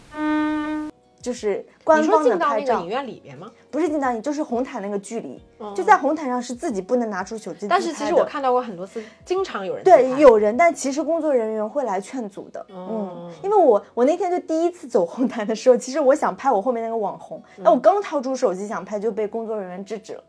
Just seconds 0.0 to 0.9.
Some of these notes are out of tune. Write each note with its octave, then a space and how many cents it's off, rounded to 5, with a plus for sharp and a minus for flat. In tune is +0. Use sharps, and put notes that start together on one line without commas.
D#4 -35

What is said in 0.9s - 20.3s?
就是官方的拍照那个影，院里边吗？不是进到你，就是红毯那个距离，就在红毯上是自己不能拿出手机。但是其实我看到过很多次，经常有人对有人，但其实工作人员会来劝阻的。嗯，因为我我那天就第一次走红毯的时候，其实我想拍我后面那个网红，那、我刚掏出手机想拍，就被工作人员制止了。